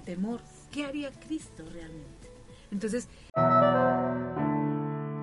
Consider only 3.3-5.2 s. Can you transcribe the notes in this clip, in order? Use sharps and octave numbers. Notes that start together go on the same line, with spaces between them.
E2 B2 F#3 E5
E5
D5
C5
D3 A3 E4